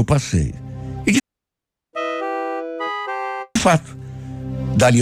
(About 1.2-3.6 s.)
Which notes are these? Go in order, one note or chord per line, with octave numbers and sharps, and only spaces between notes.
E4 B4 D#5 E5
G4
G#4 B5
G4 C5 A5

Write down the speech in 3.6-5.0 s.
fato, dali